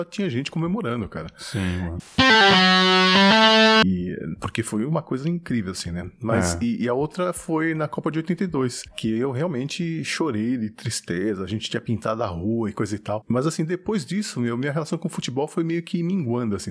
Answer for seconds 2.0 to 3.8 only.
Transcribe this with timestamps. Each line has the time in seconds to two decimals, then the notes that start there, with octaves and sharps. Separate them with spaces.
2.19 C4
2.30 A3
2.41 G3
2.51 F#3
3.15 G3
3.31 A3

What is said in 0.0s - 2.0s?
tinha gente comemorando, cara. Sim, mano.